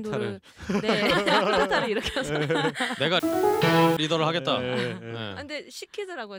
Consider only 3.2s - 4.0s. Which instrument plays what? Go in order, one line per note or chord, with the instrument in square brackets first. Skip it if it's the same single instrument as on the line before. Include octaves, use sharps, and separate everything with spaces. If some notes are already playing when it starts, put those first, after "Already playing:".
[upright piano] E4
F#4
G#4
A4
[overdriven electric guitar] E3 [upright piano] B4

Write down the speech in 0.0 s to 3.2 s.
쿠데타를 돌을 네 쿠데타를 일으켜서 내가